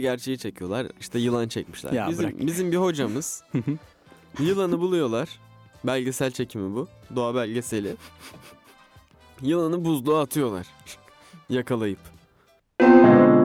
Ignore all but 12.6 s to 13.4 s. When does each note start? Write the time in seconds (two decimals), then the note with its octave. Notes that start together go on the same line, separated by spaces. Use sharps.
12.80 B3 C4 F4 C5
13.04 B2 D3 G#3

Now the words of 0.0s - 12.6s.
gerçeği çekiyorlar. İşte yılan çekmişler. Ya bizim, bırak. bizim bir hocamız yılanı buluyorlar. Belgesel çekimi bu. Doğa belgeseli. Yılanı buzluğa atıyorlar. Yakalayıp.